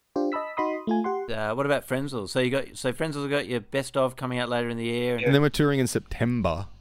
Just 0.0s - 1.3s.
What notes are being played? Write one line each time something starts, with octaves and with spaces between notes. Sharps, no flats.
D4 F4 G4 C5
D#5 A5 B5 E6 B6
D#4 F#4 D#5 B5 C6 D#6
A3 F4 G#5
G4 F#5 C6